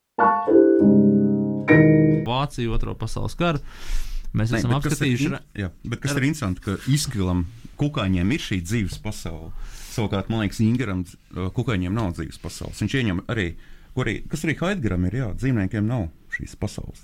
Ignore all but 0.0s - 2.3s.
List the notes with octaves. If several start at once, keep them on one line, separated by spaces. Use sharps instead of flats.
F5 A5 B5 C#6 F#6
D4 E4 G4 A4 C5
G#2 C#3 G3
E1 D#3 B4 A#6 C#7 D7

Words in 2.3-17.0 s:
Vāciju, Otro pasaules karu. Mēs Ne, esam bet kas ir apskatījuši. Jā, kas ir interesanti, ka izkilam kukaiņiem ir šī dzīves pasaule. Savukārt, man liekas, Ingeram uh, kukaiņiem nav dzīves pasaules. Viņš ieņem arī, arī kas arī Heidgaram ir, jā, dzīvniekiem nav šīs pasaules,